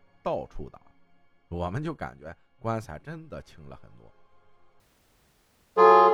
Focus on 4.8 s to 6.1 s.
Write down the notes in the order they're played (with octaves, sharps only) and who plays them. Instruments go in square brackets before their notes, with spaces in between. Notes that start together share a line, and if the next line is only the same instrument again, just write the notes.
[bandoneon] F#3 F4 G#4 [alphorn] A4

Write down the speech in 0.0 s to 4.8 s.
到处打，我们就感觉棺材真的轻了很多。